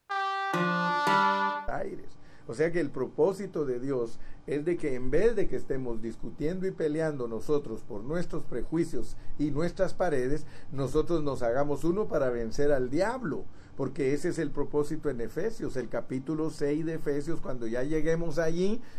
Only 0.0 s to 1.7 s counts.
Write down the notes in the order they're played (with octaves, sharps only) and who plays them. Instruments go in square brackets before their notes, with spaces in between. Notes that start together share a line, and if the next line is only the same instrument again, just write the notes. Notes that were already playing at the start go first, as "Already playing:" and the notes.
[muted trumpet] G4
[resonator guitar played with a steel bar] F3 [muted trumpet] D4
[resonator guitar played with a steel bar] G3